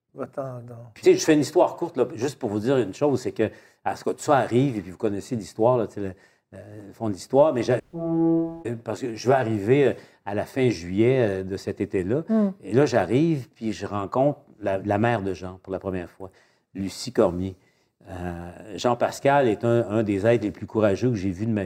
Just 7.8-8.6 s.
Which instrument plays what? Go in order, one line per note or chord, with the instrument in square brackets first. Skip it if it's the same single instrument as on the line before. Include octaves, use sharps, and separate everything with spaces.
[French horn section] E3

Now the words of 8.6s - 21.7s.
parce que je vais arriver euh, à la fin juillet euh, de cet été-là, et là, j'arrive, puis je rencontre la, la mère de Jean pour la première fois, Lucie Cormier. Euh, Jean-Pascal est un, un des êtres les plus courageux que j'ai vu de ma